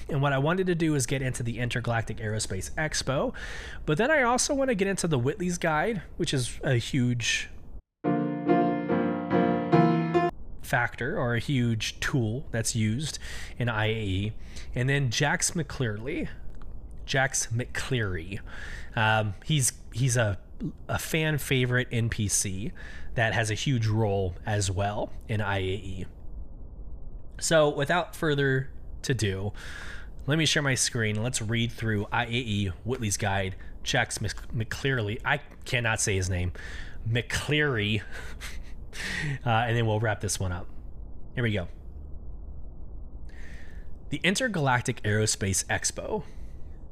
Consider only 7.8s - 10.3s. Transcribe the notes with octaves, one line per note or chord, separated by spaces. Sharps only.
D3 F3 A#3 F4
D3 F3 A#3 F4
G2 F3 A#3
G2 F3 A#3
E3 A#3 F4
F4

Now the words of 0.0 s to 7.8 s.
And what I wanted to do is get into the Intergalactic Aerospace Expo, but then I also want to get into the Whitley's Guide, which is a huge